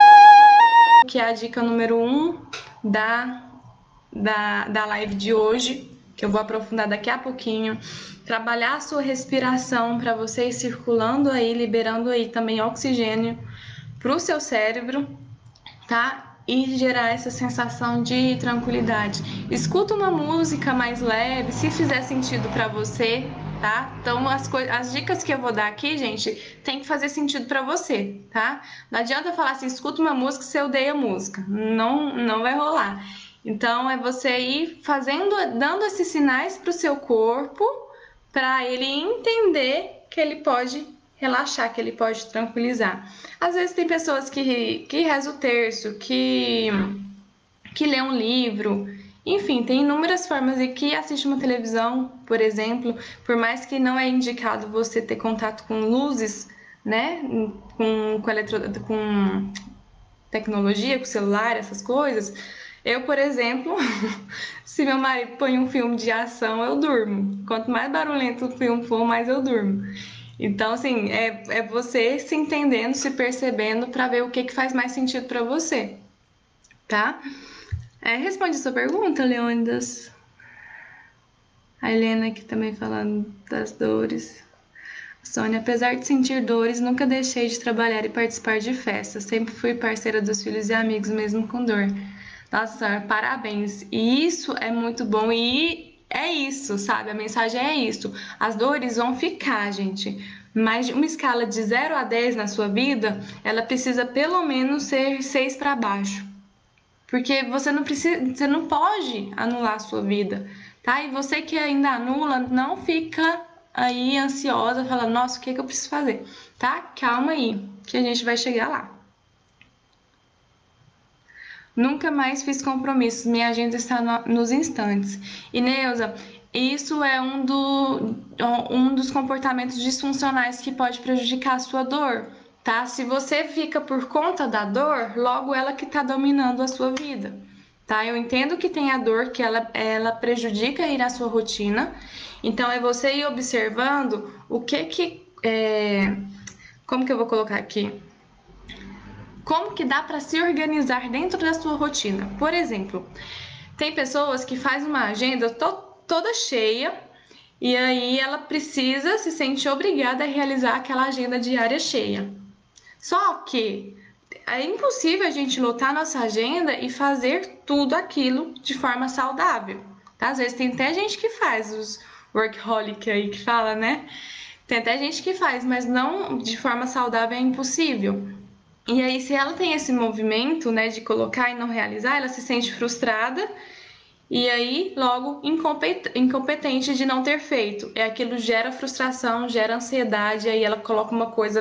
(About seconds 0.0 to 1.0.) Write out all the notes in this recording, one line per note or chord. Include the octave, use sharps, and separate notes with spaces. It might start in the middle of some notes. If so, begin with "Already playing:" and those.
Already playing: G#5
A#5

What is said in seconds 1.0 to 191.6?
que é a dica número um da, da, da live de hoje, que eu vou aprofundar daqui a pouquinho. Trabalhar a sua respiração para você ir circulando aí, liberando aí também oxigênio para o seu cérebro tá? E gerar essa sensação de tranquilidade. Escuta uma música mais leve, se fizer sentido para você, tá? Então as, as dicas que eu vou dar aqui, gente, tem que fazer sentido para você, tá? Não adianta falar assim, escuta uma música eu odeia música. Não, não vai rolar. Então é você ir fazendo, dando esses sinais para o seu corpo, para ele entender que ele pode relaxar, que ele pode tranquilizar. Às vezes tem pessoas que, que rezam o terço, que, que lê um livro, enfim, tem inúmeras formas e que assiste uma televisão, por exemplo, por mais que não é indicado você ter contato com luzes, né, com, com, eletro, com tecnologia, com celular, essas coisas. Eu, por exemplo, se meu marido põe um filme de ação, eu durmo. Quanto mais barulhento o filme for, mais eu durmo. Então, assim, é, é você se entendendo, se percebendo para ver o que, que faz mais sentido para você, tá? É, responde sua pergunta, Leônidas. A Helena aqui também falando das dores. Sônia, apesar de sentir dores, nunca deixei de trabalhar e participar de festas. Sempre fui parceira dos filhos e amigos, mesmo com dor. Nossa, parabéns. E isso é muito bom e é isso, sabe? A mensagem é isso. As dores vão ficar, gente. Mas uma escala de 0 a 10 na sua vida, ela precisa pelo menos ser 6 para baixo. Porque você não precisa, você não pode anular a sua vida, tá? E você que ainda anula, não fica aí ansiosa, falando, nossa, o que, é que eu preciso fazer? Tá? Calma aí, que a gente vai chegar lá. Nunca mais fiz compromissos, minha agenda está no, nos instantes. E Neuza, isso é um, do, um dos comportamentos disfuncionais que pode prejudicar a sua dor tá? Se você fica por conta da dor, logo ela que está dominando a sua vida, tá? Eu entendo que tem a dor que ela, ela prejudica ir à sua rotina, então é você ir observando o que que é, como que eu vou colocar aqui? Como que dá para se organizar dentro da sua rotina? Por exemplo, tem pessoas que faz uma agenda to toda cheia e aí ela precisa se sente obrigada a realizar aquela agenda diária cheia. Só que é impossível a gente lotar nossa agenda e fazer tudo aquilo de forma saudável. Tá? Às vezes tem até gente que faz os workaholic aí que fala, né? Tem até gente que faz, mas não de forma saudável é impossível. E aí, se ela tem esse movimento, né, de colocar e não realizar, ela se sente frustrada e aí, logo, incompetente de não ter feito. É aquilo gera frustração, gera ansiedade, aí ela coloca uma coisa,